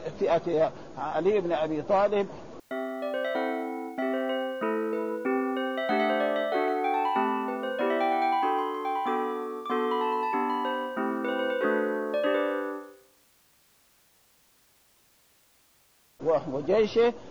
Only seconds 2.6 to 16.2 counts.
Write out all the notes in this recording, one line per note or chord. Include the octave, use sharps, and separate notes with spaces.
C4 G4 E5
D5
C5
E5
C4 E4 A4 F#5
C4 G4 E5
C5
C5
A3 E4 A4
B4
C4 G4
C5
E5
A3 D4 G4 F#5
E5
C5
D5
E5
D4 F#4 A4 F#5
F#5
G5
A5
B5
A3 C4 G4 A5
B4
C5
B3 E4 G4 D5
E5
G5
F#5
G5
B5
D4 F#4 A4 C6
C6
C6
G5
B5
B3 D4 F#4 A4 D6
D6
B3 D4 F#4 A4 C6
C6
B5
A5
B5
A5
B3 D4 G4 A5
B5
C5
A3 C4 E4 G4
B4
C5
C5
B4
A3 D4 F#4 A4 C5
D5
D4 G4 C5
B4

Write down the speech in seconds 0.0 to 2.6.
فئة علي بن أبي طالب